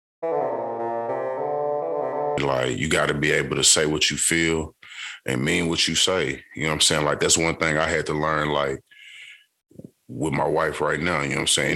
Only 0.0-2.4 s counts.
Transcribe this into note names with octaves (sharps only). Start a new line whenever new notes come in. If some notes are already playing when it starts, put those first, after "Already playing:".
E3
D3
C3
A#2
A#2
C3
D3
E3
D3
C3
D3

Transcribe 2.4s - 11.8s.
Like you got to be able to say what you feel and mean what you say. You know what I'm saying? Like that's one thing I had to learn. Like with my wife right now, you know what I'm saying?